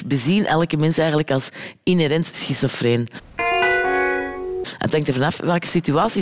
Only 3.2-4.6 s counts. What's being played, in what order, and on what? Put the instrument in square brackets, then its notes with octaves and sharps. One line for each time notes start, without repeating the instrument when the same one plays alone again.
[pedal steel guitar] F4 [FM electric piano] A#4
[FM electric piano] F#4
[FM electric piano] G#4 [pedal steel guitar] B4
[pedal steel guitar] C#4 [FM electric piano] F#4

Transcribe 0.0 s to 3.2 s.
bezien elke mens eigenlijk als inherent schizofreen.